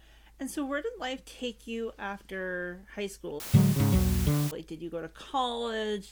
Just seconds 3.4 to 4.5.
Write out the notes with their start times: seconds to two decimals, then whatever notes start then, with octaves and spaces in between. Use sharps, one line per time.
3.53 A2 D3 F#3 G#3
3.76 G#2 C#3
3.92 A#1 D#2 F#3
4.27 D3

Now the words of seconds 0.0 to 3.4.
And so, where did life take you after high school?